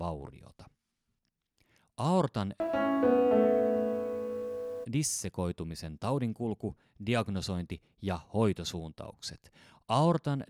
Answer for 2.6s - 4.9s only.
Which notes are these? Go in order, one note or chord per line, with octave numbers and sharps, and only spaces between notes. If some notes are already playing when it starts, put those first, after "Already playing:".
Already playing: E4
C#4
B3
A3